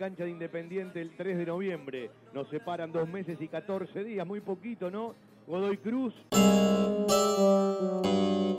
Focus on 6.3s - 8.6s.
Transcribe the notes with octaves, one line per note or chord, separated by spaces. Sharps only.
C2 G#3 E5 F5
G4 D5 E5
G3
F#3
G2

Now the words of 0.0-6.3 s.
cancha de Independiente el 3 de noviembre. Nos separan dos meses y 14 días, muy poquito, ¿no? Godoy Cruz,